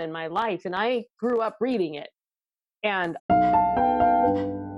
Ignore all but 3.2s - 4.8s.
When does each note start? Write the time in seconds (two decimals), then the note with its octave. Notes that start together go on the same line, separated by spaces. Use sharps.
3.29 B1 F5
3.53 A5
3.76 B3 G5
4.00 F5
4.23 G2 B4